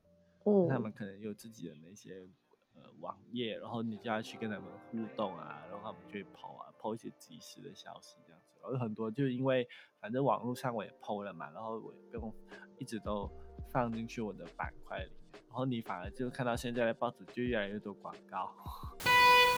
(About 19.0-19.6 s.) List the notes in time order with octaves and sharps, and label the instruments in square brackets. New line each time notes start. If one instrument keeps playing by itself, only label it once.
[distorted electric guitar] B4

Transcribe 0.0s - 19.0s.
嗯，他们可能有自己的那些呃网页，然后你就要去跟他们互动啊，然后他们就会抛啊抛一些即时的消息这样子，然后很多就因为反正网络上我也抛了嘛，然后我用一直都放进去我的板块里面，然后你反而就看到现在的报纸就越来越多广告，